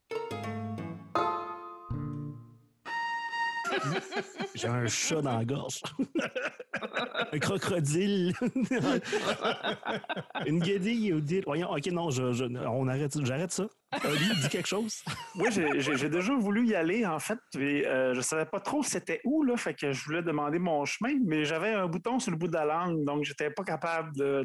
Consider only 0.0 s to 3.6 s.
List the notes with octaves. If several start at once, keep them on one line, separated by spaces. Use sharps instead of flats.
A4 A#4 A#5
G#2 G#3 G#4 F5
A3
F#2 E3
F4 A4 D#6
A#2 D3
A#5
A#5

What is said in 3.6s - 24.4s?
J'ai un chat dans la gorge. Un crocodile. Une guédille au deal. Voyons, ok, non, je, je- on arrête, j'arrête ça. Oli, dis quelque chose. Oui, j'ai- déjà voulu y aller, en fait. euh, je savais pas trop c'était où, là, fait que je voulais demander mon chemin, mais j'avais un bouton sur le bout de la langue, donc j'étais pas capable de,